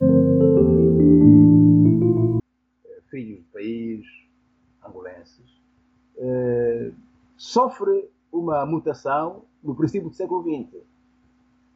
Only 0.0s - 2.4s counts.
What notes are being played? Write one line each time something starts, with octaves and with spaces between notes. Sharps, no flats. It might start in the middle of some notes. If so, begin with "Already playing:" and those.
Already playing: G2 D3 F3 A3 C4 C5
A#4
A4
E2 E3 A#3 G4
E4
D4
A2 E3 A3 D4
A#1 A#2 A3 E4
F4
E4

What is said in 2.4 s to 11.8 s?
eh, filhos do país, angolenses, eh, sofre uma mutação no princípio do século XX,